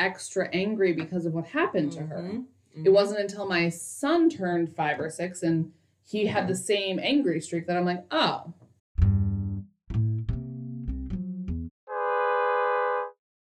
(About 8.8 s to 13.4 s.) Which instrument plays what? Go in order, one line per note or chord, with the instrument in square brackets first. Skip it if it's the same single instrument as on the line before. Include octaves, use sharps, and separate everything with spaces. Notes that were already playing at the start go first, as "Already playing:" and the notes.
[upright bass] E2 G2
A2 E4
C3 A#3
C2 C4
F3 F#3
E2
[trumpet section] G#4 B4 C5 D5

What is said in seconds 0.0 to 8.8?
extra angry because of what happened to her? Mhm. It wasn't until my son turned five or six and he had the same angry streak that I'm like, oh,